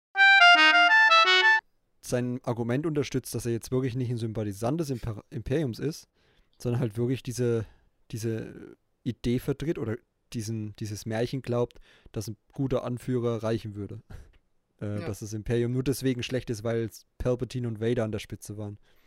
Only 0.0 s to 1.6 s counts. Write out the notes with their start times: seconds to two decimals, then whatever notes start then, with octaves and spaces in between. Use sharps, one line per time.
0.18 G5
0.40 F5
0.56 D#4
0.73 F5
0.90 A5
1.10 E5
1.26 F#4
1.42 A5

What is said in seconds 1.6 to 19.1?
sein Argument unterstützt, dass er jetzt wirklich nicht ein Sympathisant des Imper Imperiums ist, sondern halt wirklich diese, diese Idee vertritt oder diesen, dieses Märchen glaubt, dass ein guter Anführer reichen würde. Äh, Ja. Dass das Imperium nur deswegen schlecht ist, weil Palpatine und Vader an der Spitze waren.